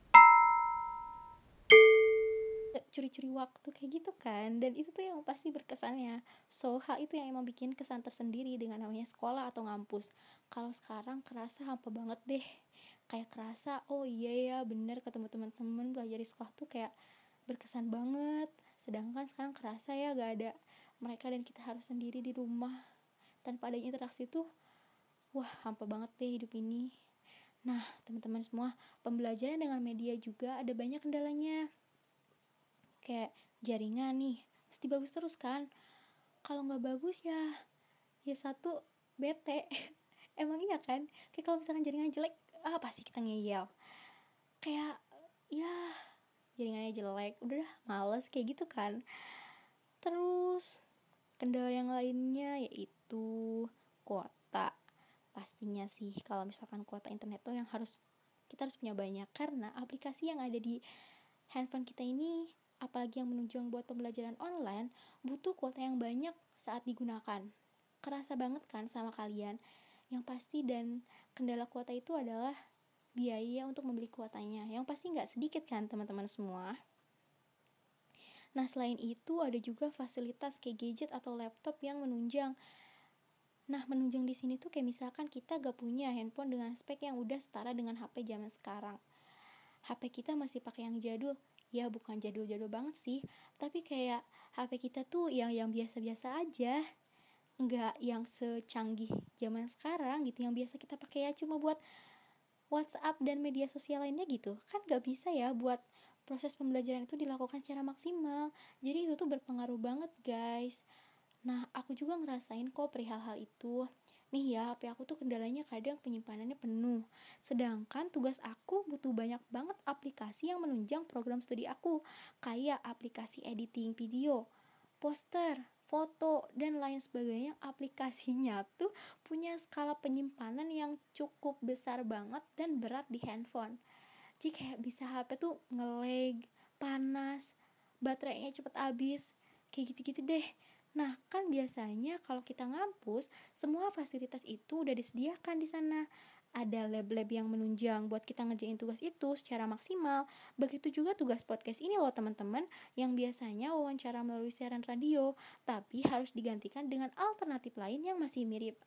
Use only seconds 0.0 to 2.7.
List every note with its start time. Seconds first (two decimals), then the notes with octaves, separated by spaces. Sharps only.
0.14 A#5 B5 E6 C7
1.70 A4 C7 C#7 G7